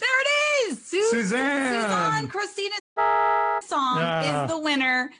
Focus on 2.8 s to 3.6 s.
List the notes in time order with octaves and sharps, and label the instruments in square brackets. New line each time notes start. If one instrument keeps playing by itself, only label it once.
[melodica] G#4 A#4 E5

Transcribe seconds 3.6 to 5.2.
Song Yeah. is the winner.